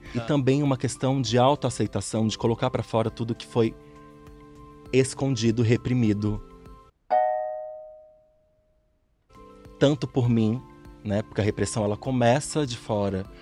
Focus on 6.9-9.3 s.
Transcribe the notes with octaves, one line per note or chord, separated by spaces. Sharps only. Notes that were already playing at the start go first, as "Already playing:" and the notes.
D#5 F#5 A5